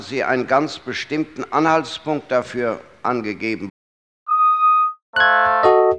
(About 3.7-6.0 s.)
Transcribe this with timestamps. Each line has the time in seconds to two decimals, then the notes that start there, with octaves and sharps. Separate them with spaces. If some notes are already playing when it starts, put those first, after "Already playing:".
4.30 D#6
5.16 A3 C5 F5 F#6 G#6
5.63 F#4 A4 D#5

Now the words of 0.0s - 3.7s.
Sie einen ganz bestimmten Anhaltspunkt dafür angegeben,